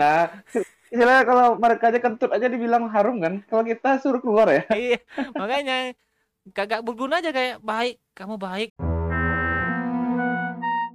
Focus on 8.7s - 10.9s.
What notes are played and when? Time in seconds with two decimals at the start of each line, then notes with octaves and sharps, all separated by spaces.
8.80 E2
9.11 C4
9.62 F3 A#3 B3
10.18 F#5
10.62 A#5